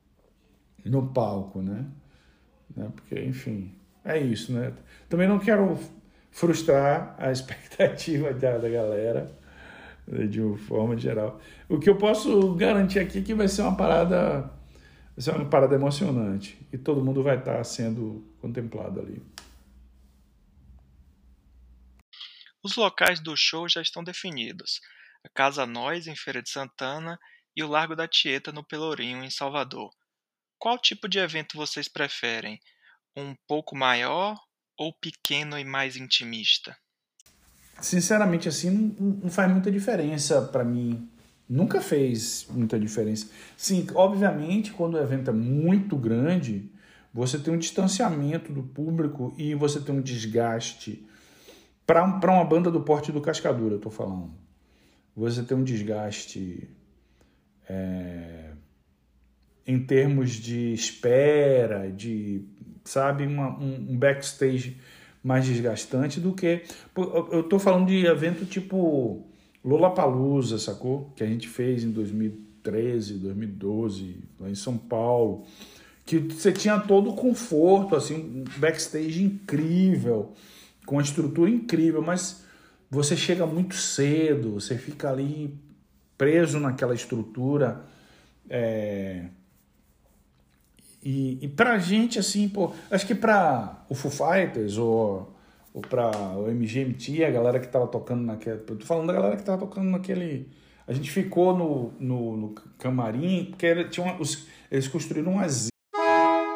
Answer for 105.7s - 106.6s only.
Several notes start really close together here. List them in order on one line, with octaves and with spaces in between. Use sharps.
G#4 E4 G#5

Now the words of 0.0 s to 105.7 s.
no palco, né? Né? Porque, enfim, é isso, né? Também não quero frustrar a expectativa da, da galera né, de uma forma geral. O que eu posso garantir aqui é que vai ser uma parada vai ser uma parada emocionante e todo mundo vai estar sendo contemplado ali. Os locais do show já estão definidos. A Casa Nós, em Feira de Santana, e o Largo da Tieta, no Pelourinho, em Salvador. Qual tipo de evento vocês preferem? Um pouco maior ou pequeno e mais intimista? Sinceramente, assim, não, não faz muita diferença para mim. Nunca fez muita diferença. Sim, obviamente, quando o evento é muito grande, você tem um distanciamento do público e você tem um desgaste. Para uma banda do porte do Cascadura, eu estou falando. Você tem um desgaste é, em termos de espera, de, sabe, uma, um, um backstage mais desgastante do que. Eu estou falando de evento tipo Lollapalooza, sacou? Que a gente fez em 2013, 2012, lá em São Paulo. Que você tinha todo o conforto, assim, um backstage incrível, com uma estrutura incrível, mas você chega muito cedo, você fica ali preso naquela estrutura. É, e, e pra gente, assim, pô, acho que pra o Foo Fighters ou, ou pra o MGMT, a galera que tava tocando naquele. Eu tô falando da galera que tava tocando naquele. A gente ficou no, no, no camarim, porque era, tinha uma, os, eles construíram umas